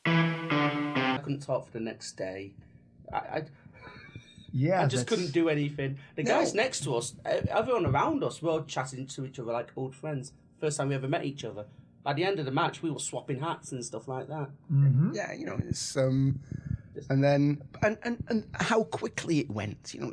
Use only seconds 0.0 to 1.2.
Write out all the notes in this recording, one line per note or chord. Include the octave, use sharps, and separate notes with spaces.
E3
D3
C3